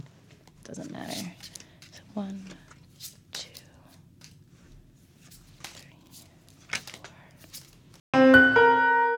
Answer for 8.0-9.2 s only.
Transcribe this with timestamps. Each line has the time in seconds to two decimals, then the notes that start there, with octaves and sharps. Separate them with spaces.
8.14 C4
8.34 F#6
8.56 A#4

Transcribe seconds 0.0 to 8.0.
it doesn't matter. So one, two, three, four,